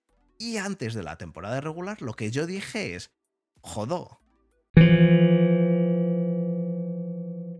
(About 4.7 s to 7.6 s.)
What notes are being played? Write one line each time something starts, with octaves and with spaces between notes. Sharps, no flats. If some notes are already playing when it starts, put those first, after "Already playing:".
E3 F3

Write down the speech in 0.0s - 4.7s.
Y antes de la temporada regular lo que yo dije es, jodó,